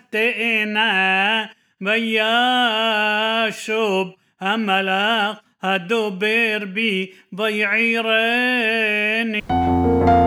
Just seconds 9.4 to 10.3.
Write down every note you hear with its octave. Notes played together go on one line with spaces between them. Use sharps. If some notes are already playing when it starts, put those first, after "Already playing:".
F2 F#5
F2
A#3
F2
F5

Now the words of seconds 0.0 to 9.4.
تئنا بياشوب هملاق هدبر بي بيعيرني